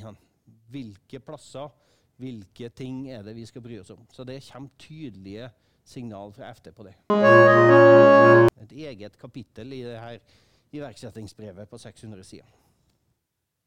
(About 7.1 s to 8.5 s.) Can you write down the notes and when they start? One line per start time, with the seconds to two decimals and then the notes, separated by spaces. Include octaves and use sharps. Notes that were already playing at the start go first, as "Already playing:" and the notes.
Already playing: G#3
7.22 A#2 C#5
7.45 A#2 D#5
7.68 C#4 C#5
7.91 G#3
8.13 A#2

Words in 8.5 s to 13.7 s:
Et eget kapittel i det her iverksettingsbrevet på 600 sider.